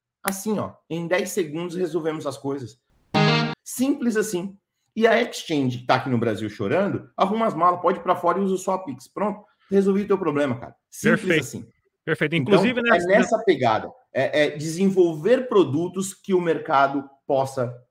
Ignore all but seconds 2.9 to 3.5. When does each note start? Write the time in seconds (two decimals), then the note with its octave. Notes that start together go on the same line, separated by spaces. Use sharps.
3.14 D#3 G#3
3.28 A#3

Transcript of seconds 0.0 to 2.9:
Assim, ó, em 10 segundos resolvemos as coisas.